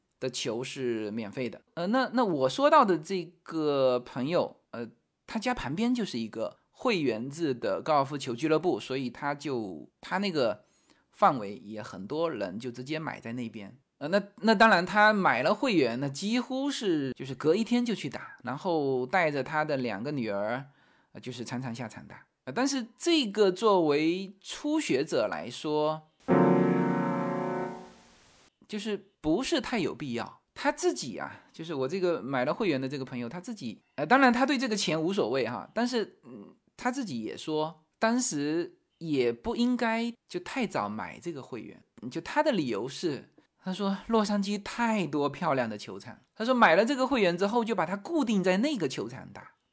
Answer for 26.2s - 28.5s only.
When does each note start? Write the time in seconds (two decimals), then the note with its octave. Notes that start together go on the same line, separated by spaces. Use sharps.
26.28 D3 F3 F#3 A#3 C4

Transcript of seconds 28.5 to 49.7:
就是不是太有必要。他自己啊，就是我这个买了会员的这个朋友，他自己，呃，当然他对这个钱无所谓哈，但是嗯，他自己也说，当时也不应该就太早买这个会员，就他的理由是。他说：“洛杉矶太多漂亮的球场。”他说：“买了这个会员之后，就把它固定在那个球场打，